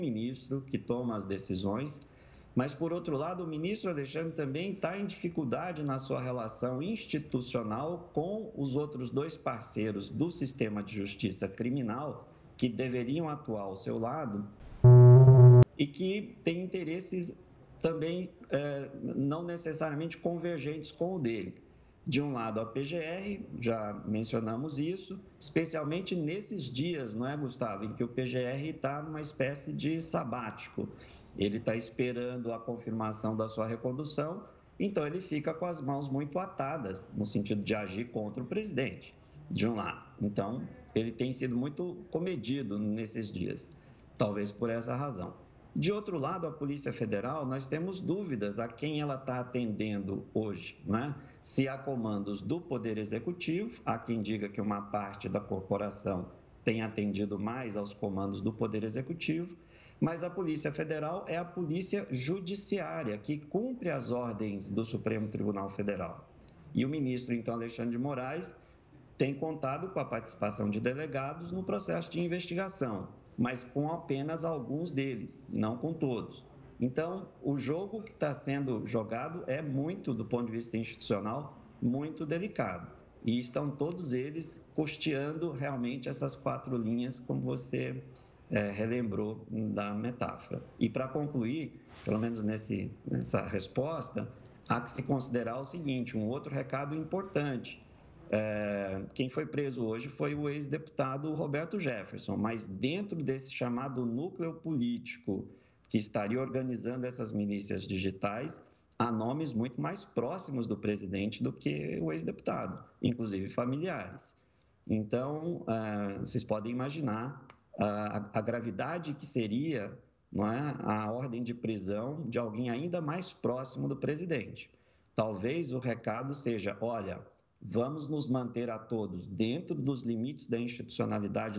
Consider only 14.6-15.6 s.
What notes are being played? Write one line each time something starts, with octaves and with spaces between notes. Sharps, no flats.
B2
C3
C3
B2